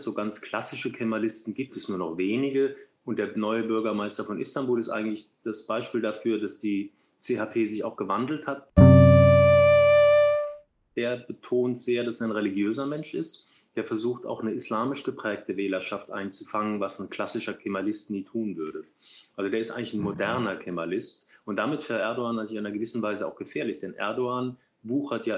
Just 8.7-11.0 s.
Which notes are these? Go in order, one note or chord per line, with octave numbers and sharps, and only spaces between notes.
F#2 C3 D5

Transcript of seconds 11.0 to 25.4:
Der betont sehr, dass er ein religiöser Mensch ist. Der versucht auch eine islamisch geprägte Wählerschaft einzufangen, was ein klassischer Kemalist nie tun würde. Also der ist eigentlich ein moderner Kemalist. Und damit für Erdogan natürlich in einer gewissen Weise auch gefährlich, denn Erdogan wuchert ja